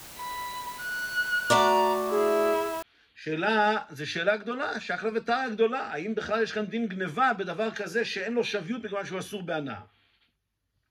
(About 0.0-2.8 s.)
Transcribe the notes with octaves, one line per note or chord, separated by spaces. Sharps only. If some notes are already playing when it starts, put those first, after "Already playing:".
B5
F#6
A3 F#4 D5 A#5
E4 G#4